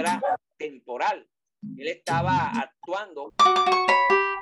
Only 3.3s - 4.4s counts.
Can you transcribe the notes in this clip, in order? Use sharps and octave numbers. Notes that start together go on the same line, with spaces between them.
D6
F#4
D6
F#4
C#6
C#5 B5
G4